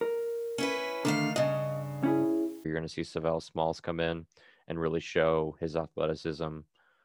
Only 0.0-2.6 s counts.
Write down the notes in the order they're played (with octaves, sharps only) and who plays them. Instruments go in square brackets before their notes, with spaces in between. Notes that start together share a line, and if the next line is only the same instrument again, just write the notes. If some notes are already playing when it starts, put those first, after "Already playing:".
[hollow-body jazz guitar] A#4
[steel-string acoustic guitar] C#4 E4 B4
[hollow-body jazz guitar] D3 [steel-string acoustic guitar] D#3 A3 F5
[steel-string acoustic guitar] G2 C#3 [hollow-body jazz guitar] D#5
[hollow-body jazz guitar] C#4 E4 G#4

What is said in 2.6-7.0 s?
you're going to see Savell Smalls come in and really show his athleticism